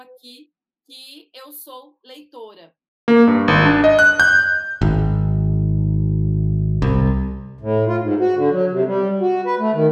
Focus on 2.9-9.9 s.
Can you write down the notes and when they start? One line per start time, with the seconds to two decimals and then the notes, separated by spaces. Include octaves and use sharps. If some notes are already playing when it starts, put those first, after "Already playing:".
3.08 A#3
3.27 G2
3.48 G#1
3.66 D4
3.84 D#5
3.99 F#6
4.20 G6
4.81 G#1
6.82 C2
7.59 A2
7.87 F4
8.00 G#2
8.20 F#4
8.36 D3
8.51 F#3
8.72 C3
8.86 G3
9.21 F#4
9.46 B4
9.59 A3
9.73 D#3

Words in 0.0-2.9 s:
aqui que eu sou leitora.